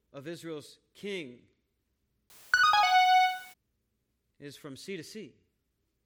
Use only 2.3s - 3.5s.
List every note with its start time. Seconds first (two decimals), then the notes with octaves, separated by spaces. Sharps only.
2.54 F#6
2.63 D#6
2.73 G#5
2.83 F#5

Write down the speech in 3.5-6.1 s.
is from sea to sea.